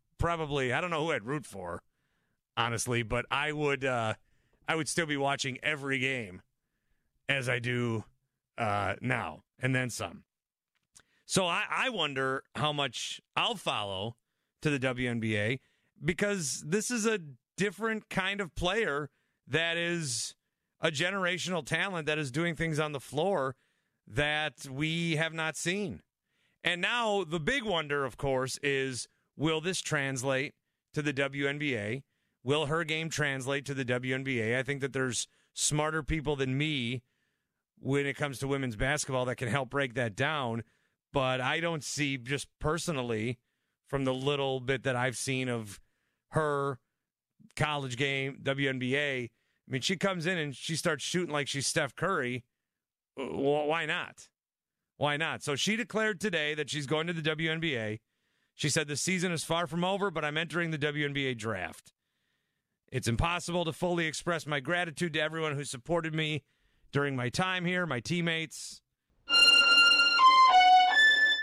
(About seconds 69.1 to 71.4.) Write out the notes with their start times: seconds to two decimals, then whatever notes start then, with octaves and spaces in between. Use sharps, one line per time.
69.33 F6
69.68 F6
70.22 C6
70.52 F#5
70.93 A6